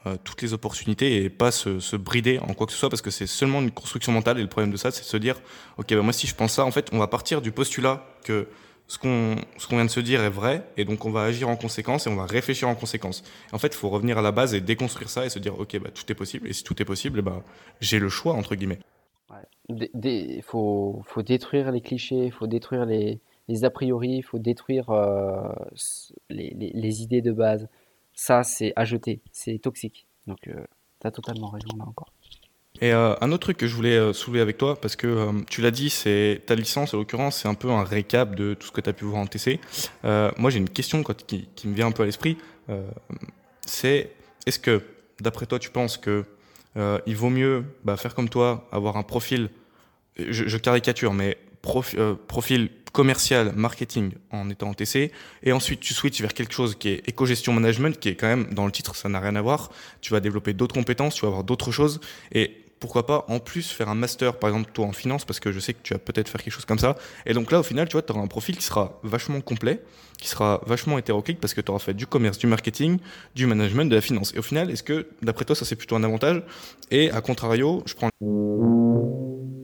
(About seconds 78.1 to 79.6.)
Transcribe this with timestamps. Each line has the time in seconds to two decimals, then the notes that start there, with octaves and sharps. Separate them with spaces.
78.21 G#2
78.58 A#2
78.94 C3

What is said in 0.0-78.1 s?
toutes les opportunités et pas se, se, brider en quoi que ce soit parce que c'est seulement une construction mentale et le problème de ça c'est de se dire ok bah moi si je pense ça en fait on va partir du postulat que ce qu'on vient de se dire est vrai et donc on va agir en conséquence et on va réfléchir en conséquence. En fait, il faut revenir à la base et déconstruire ça et se dire ok bah tout est possible et si tout est possible bah j'ai le choix entre guillemets. Il faut détruire les clichés, il faut détruire les a priori, il faut détruire euh, les, idées de base. Ça c'est à jeter, c'est toxique. Donc euh, tu as totalement raison là encore. Et euh, un autre truc que je voulais euh, soulever avec toi, parce que euh, tu l'as dit, c'est ta licence, en l'occurrence, c'est un peu un récap de tout ce que tu as pu voir en TC. Euh, moi, j'ai une question qui, qui, me vient un peu à l'esprit. c'est est-ce que, d'après toi, tu penses que il vaut mieux bah, faire comme toi, avoir un profil, je, je caricature, mais profil commercial, marketing en étant en TC, et ensuite tu switches vers quelque chose qui est éco-gestion management, qui est quand même dans le titre, ça n'a rien à voir. Tu vas développer d'autres compétences, tu vas avoir d'autres choses, et pourquoi pas en plus faire un master, par exemple, toi en finance, parce que je sais que tu vas peut-être faire quelque chose comme ça. Et donc là, au final, tu vois, tu auras un profil qui sera vachement complet, qui sera vachement hétéroclite, parce que tu auras fait du commerce, du marketing, du management, de la finance. Et au final, est-ce que, d'après toi, ça c'est plutôt un avantage? Et à contrario, je prends